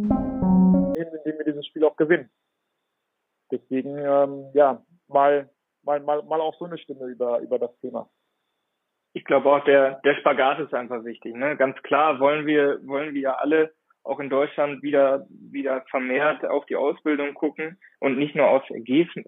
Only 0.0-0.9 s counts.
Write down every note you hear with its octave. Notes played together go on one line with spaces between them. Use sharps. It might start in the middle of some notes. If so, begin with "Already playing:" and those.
Already playing: G#3
C4
F#3
C#4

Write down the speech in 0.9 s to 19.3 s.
hin, indem wir dieses Spiel auch gewinnen. Deswegen, ähm, ja, mal, mal, mal, mal auch so eine Stimme über, über das Thema ich glaube auch der, der Spagat ist einfach wichtig. Ne? Ganz klar wollen wir, wollen wir ja alle auch in Deutschland wieder, wieder vermehrt auf die Ausbildung gucken und nicht nur aufs Ergebnis,